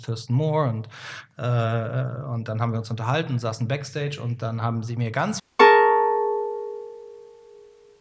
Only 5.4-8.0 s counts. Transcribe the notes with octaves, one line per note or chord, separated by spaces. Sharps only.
G#4 A#4 A5 C#6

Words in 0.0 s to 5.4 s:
Thurston Moore und, äh, und dann haben wir uns unterhalten, saßen Backstage und dann haben sie mir ganz